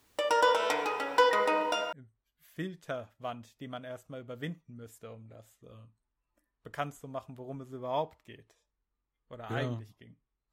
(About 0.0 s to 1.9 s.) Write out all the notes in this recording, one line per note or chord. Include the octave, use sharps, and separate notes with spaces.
D5
A#4
B4
A3
D3
G#4
C#4
B4
G#3
D#4
F5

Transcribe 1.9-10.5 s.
Filterwand, die man erstmal überwinden müsste, um das bekannt zu machen, worum es überhaupt geht. Oder ja. eigentlich ging.